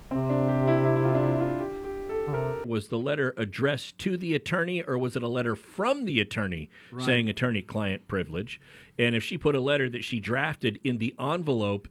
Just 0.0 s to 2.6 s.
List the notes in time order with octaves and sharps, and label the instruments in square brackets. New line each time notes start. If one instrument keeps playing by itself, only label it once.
[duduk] C3 [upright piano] C4
[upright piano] D4
G4
E4
E4
E4
F4
D4
E4
F4
G4
G4
A4
[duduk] D3
[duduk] C3 [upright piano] A#4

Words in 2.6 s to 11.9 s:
Was the letter addressed to the attorney or was it a letter from the attorney Right. saying attorney client privilege? And if she put a letter that she drafted in the envelope